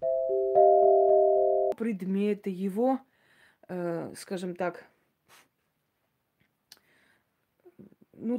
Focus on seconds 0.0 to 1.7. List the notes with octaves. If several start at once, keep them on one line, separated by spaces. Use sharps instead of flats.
C5 E5
G4
G4 D#5 F5
G4 E5
G4 D#5
C5